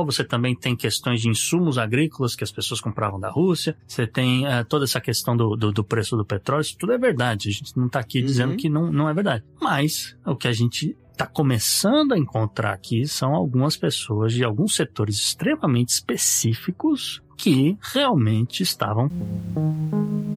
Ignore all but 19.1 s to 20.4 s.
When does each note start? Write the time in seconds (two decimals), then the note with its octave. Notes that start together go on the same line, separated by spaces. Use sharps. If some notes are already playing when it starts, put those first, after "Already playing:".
Already playing: D#2 F3
19.21 G#2
19.56 D#3
19.93 G#3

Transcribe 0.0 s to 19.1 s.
você também tem questões de insumos agrícolas que as pessoas compravam da Rússia, você tem uh, toda essa questão do, do, do, preço do petróleo, isso tudo é verdade, a gente não está aqui uhum. dizendo que não, não é verdade. Mas, o que a gente está começando a encontrar aqui são algumas pessoas de alguns setores extremamente específicos que realmente estavam